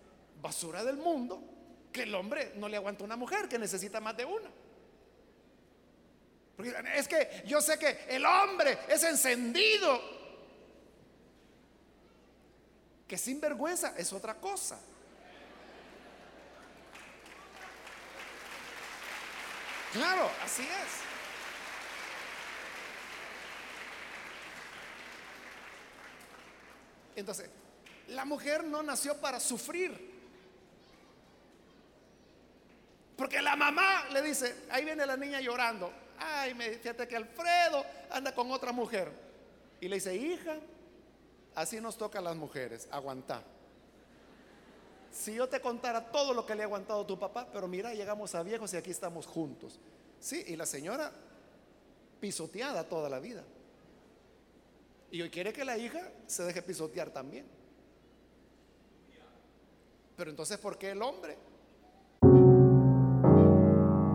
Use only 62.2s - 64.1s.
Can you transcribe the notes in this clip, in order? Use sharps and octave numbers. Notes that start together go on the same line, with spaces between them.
C#2 C3 F#3 C#4 F#4
F#2 D#3 G#3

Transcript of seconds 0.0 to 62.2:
basura del mundo que el hombre no le aguanta una mujer, que necesita más de una. Porque es que yo sé que el hombre es encendido. Que sin vergüenza es otra cosa. Claro, así es. Entonces, la mujer no nació para sufrir. Porque la mamá le dice, ahí viene la niña llorando. Ay, me, fíjate que Alfredo anda con otra mujer. Y le dice, hija, así nos toca a las mujeres, aguantar. Si yo te contara todo lo que le ha aguantado tu papá, pero mira, llegamos a viejos y aquí estamos juntos. Sí, y la señora pisoteada toda la vida. Y hoy quiere que la hija se deje pisotear también. Pero entonces, ¿por qué el hombre